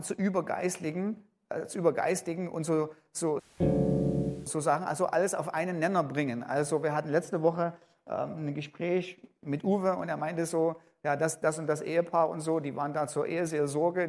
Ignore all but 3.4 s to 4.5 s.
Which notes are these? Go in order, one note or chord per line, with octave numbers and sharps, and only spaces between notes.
C#2 D3 F3 F#3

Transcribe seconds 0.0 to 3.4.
zu übergeistlichen zu übergeistigen und so, so,